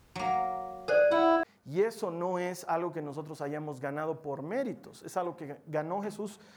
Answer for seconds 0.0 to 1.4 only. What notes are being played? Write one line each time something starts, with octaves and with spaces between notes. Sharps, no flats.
F#3 A#3
G#4 A#4 C5 D5
E4 F#5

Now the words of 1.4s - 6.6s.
Y eso no es algo que nosotros hayamos ganado por méritos, es algo que ganó Jesús